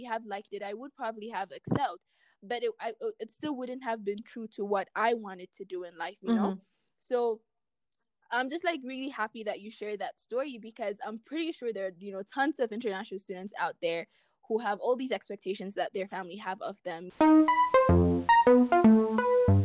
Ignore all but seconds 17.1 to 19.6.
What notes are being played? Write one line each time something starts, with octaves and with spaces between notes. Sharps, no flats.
D#4
B5
C5
F2
A#5
B3
F4
A3
B4
G2